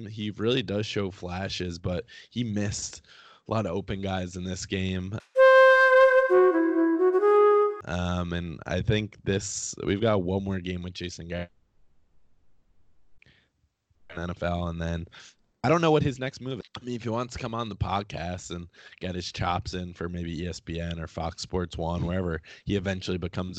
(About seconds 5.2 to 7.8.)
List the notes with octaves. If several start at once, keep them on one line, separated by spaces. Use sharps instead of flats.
C5
F#4
E4
E4
F#4
F#4
G#4